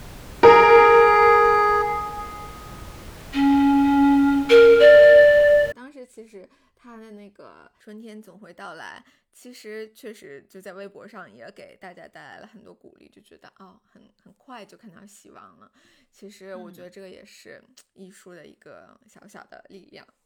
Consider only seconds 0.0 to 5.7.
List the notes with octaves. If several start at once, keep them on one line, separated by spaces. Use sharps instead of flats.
G#4 A#4
C#4
A#4
D5